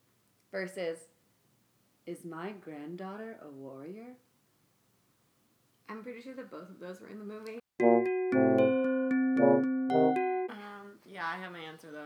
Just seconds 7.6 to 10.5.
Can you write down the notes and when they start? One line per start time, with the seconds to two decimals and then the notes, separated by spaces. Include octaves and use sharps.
7.80 A#2 F#4
8.06 F#4
8.32 A2 C3 C4
8.58 C5
8.84 C4
9.11 C4
9.37 A#2 C#3 C4
9.64 C4
9.90 C3 D#3 F#5
10.16 F#4